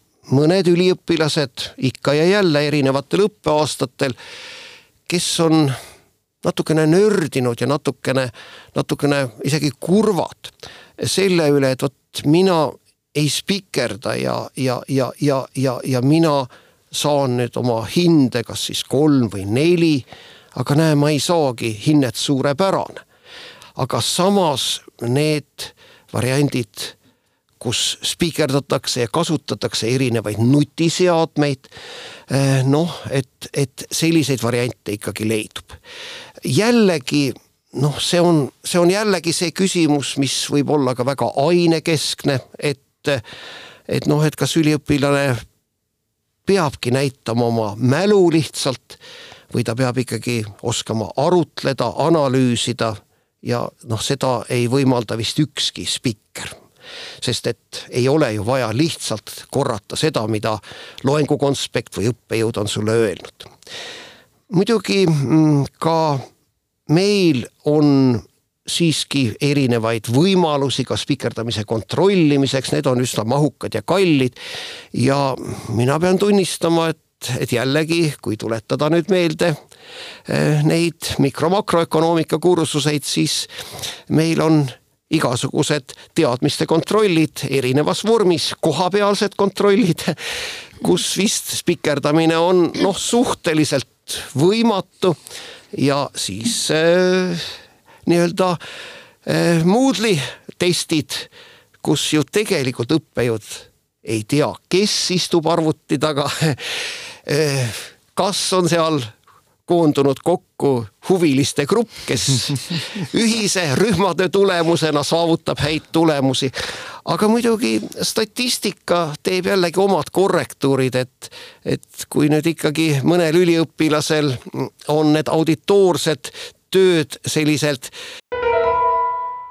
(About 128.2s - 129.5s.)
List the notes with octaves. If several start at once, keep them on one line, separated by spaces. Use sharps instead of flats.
B4
A#4
E5
B5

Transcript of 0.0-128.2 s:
mõned üliõpilased ikka ja jälle erinevatel õppeaastatel, kes on natukene nördinud ja natukene, natukene isegi kurvad selle üle, et vot mina ei spikerda ja, ja, ja, ja, ja, ja mina saan nüüd oma hinde kas siis kolm või neli, aga näe, ma ei saagi hinnet suurepärane aga samas need variandid, kus spikerdatakse ja kasutatakse erinevaid nutiseadmeid. Eh, noh, et, et selliseid variante ikkagi leidub. jällegi noh, see on, see on jällegi see küsimus, mis võib olla ka väga ainekeskne, et, et noh, et kas üliõpilane peabki näitama oma mälu lihtsalt või ta peab ikkagi oskama arutleda, analüüsida ja noh, seda ei võimalda vist ükski spikker sest et ei ole ju vaja lihtsalt korrata seda, mida loengukonspekt või õppejõud on sulle öelnud. muidugi mm, ka meil on siiski erinevaid võimalusi ka spikerdamise kontrollimiseks, need on üsna mahukad ja kallid. ja mina pean tunnistama, et, et jällegi, kui tuletada nüüd meelde eh, neid mikro-makroökonoomika kursuseid, siis meil on igasugused teadmiste kontrollid erinevas vormis, kohapealsed kontrollid, kus vist spikerdamine on noh, suhteliselt võimatu ja siis äh, nii-öelda äh, Moodle'i testid, kus ju tegelikult õppejõud ei tea, kes istub arvuti taga äh,. kas on seal koondunud kokku huviliste grupp, kes ühise rühmatöö tulemusena saavutab häid tulemusi. aga muidugi statistika teeb jällegi omad korrektuurid, et, et kui nüüd ikkagi mõnel üliõpilasel on need auditoorsed tööd selliselt